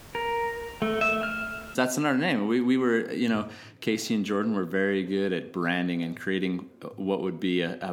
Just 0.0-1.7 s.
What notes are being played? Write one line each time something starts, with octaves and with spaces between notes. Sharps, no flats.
A#4
A3
E5
F6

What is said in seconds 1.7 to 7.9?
That's another name. We, we were, you know, Casey and Jordan were very good at branding and creating what would be a, a